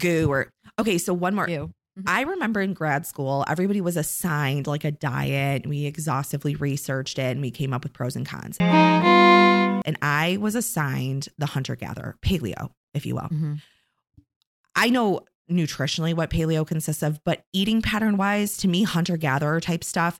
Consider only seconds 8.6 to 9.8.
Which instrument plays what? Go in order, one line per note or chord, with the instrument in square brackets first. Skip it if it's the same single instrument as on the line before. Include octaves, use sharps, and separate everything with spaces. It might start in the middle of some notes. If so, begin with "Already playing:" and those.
Already playing: [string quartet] F3 G#3
[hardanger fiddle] D#4
[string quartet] G3 B3 [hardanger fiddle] F4